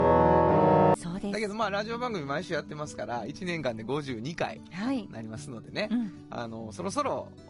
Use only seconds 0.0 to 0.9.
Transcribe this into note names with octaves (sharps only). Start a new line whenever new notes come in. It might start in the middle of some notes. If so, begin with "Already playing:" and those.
Already playing: E2 B2 F#3
G2 D#3 F#3